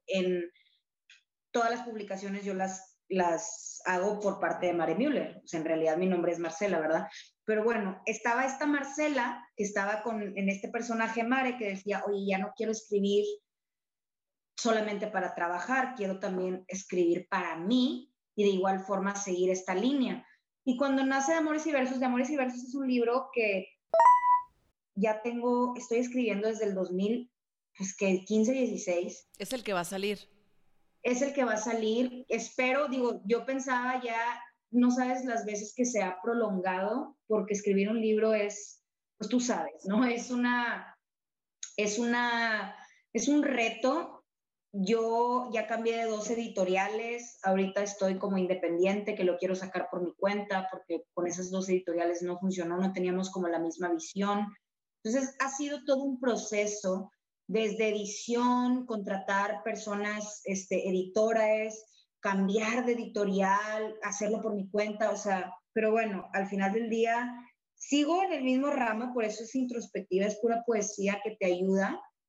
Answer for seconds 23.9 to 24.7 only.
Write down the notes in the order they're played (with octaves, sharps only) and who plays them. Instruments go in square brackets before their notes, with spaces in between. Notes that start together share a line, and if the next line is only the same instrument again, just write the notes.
[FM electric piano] E5
A#5
B5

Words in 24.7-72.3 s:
ya tengo, estoy escribiendo desde el 2000, pues que 15, 16. Es el que va a salir. Es el que va a salir. Espero, digo, yo pensaba ya no sabes las veces que se ha prolongado, porque escribir un libro es, pues tú sabes, ¿no? Es una, es una, es un reto. Yo ya cambié de dos editoriales, ahorita estoy como independiente, que lo quiero sacar por mi cuenta, porque con esas dos editoriales no funcionó, no teníamos como la misma visión. Entonces, ha sido todo un proceso desde edición, contratar personas, este, editoras, cambiar de editorial, hacerlo por mi cuenta, o sea, pero bueno, al final del día sigo en el mismo ramo, por eso es introspectiva, es pura poesía que te ayuda.